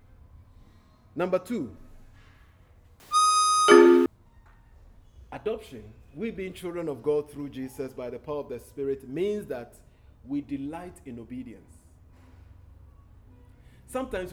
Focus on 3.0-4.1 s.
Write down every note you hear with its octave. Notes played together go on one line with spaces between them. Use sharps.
D#6
C4 F4 G#4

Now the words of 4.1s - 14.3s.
adoption, we being children of God through Jesus by the power of the Spirit, means that we delight in obedience. Sometimes